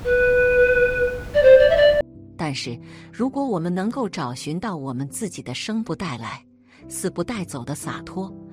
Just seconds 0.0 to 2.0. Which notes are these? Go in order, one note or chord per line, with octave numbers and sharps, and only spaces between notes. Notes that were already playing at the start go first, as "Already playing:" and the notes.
B4
D5
C5
D5
E5
D5